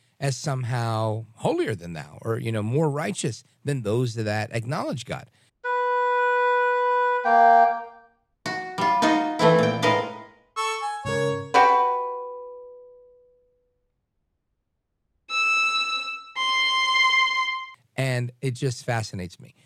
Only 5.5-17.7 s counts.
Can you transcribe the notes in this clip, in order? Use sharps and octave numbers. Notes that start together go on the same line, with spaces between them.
B4
A#3 G5
F#4
G3 F4
D#4 F4 F#4 D#5
E3 A3 C4 E4
A#2 G5
A2 G#3 A#4 B4 D#5 F5
A4 C#6 E6
G#5
G#2 C#3 A#4 C#5
F#4 G4 B4
E6
C6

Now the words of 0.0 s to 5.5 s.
as somehow holier than thou, or you know more righteous than those that acknowledge God